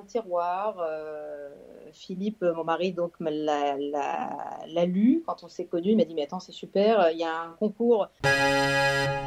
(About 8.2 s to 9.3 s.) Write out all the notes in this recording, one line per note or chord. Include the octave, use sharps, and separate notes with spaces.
C#3 C#4 G#5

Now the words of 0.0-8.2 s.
un tiroir, euh, Philippe, mon mari, donc l'a lu quand on s'est connus. Il m'a dit mais attends c'est super, il y a un concours